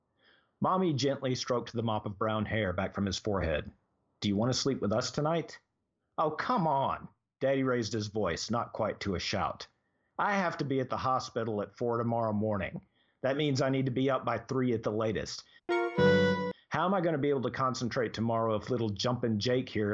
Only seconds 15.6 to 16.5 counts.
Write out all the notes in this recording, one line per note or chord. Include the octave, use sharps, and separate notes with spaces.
F4 A#4 C#6
G2 D3 F#3 B4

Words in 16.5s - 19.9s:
How am I going to be able to concentrate tomorrow if little jumpin' Jake here